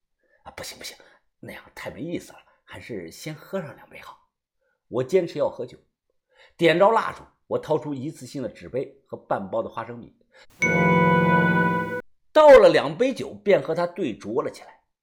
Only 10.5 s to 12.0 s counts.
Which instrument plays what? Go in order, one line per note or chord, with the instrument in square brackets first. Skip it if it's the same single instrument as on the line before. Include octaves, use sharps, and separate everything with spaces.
[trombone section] D#2 A2 [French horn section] F3 [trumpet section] B4 [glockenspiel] C#7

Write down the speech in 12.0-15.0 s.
倒了两杯酒，便和他对酌了起来。